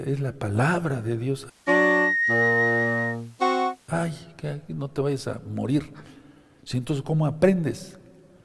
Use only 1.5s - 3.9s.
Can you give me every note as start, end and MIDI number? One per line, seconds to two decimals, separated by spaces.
1.67 2.07 54
1.67 2.07 62
1.67 3.11 94
2.30 3.30 46
3.41 3.69 60
3.41 3.69 66